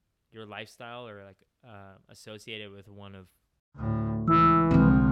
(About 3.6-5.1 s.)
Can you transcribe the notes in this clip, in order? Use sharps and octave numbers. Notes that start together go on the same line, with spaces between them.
D2 A2
C#2 E3 E6
C2 D3 F3 G#3 C4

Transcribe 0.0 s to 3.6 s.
your lifestyle or like uh, associated with one of